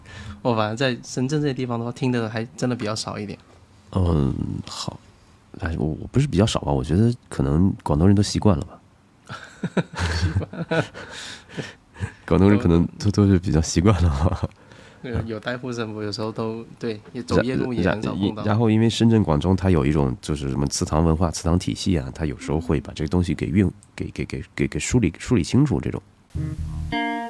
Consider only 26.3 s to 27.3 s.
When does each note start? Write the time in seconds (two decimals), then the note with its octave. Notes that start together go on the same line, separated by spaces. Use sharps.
26.35 E2 C3 D#3
26.58 E1 D#2
26.92 A#3 D4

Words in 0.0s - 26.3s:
我反正在深圳这些地方的话，听的还真的比较少一点。嗯，好，哎，我我不是比较少吧？我觉得可能广东人都习惯了吧。广东人可能都都是比较习惯了吧。有有带护身符，有时候都对，也走夜路也然很少碰到。然后因为深圳、广州它有一种就是什么祠堂文化、祠堂体系啊，它有时候会把这个东西给运给给给给给梳理梳理清楚这种。